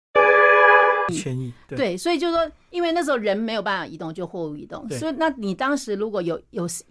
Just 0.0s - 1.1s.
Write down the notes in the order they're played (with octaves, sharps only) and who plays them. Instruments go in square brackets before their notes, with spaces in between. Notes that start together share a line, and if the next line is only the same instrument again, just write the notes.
[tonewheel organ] G#4 B4 G#5 [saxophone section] D5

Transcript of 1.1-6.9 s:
五千亿，对。所以就是说，因为那时候人没有办法移动，就货物移动。所以，那你当时如果有有